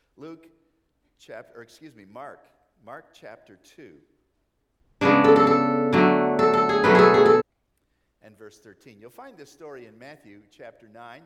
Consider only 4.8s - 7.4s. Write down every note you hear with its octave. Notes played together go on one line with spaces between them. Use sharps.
C#3 G#3 B3 D4
A4
A4
A4
D3 F#3 A3
A4
A4
G#4
B2 F#3 A3 B4
G#4 A4
G#4
A4